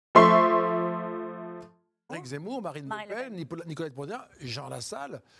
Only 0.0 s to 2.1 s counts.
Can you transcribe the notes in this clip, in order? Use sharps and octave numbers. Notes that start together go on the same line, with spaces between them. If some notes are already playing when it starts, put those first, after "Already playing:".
F3 A3 E5 C6 C#6 C7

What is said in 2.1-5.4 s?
Éric Zemmour, Marine, Marine Le Pen, Nicolas, Nicolas Dupont-Aignan, Jean Lassalle.